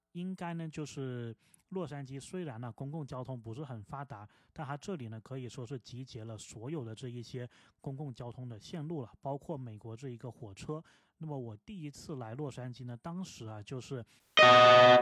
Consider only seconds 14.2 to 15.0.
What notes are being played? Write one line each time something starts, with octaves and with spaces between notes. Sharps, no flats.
F#4 D#5